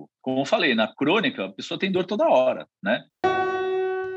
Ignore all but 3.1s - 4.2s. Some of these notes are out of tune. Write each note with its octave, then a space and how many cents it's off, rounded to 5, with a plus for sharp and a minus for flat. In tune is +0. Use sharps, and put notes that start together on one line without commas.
F#4 +25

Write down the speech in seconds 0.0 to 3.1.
Como eu falei, na crônica, a pessoa tem dor toda hora. Né?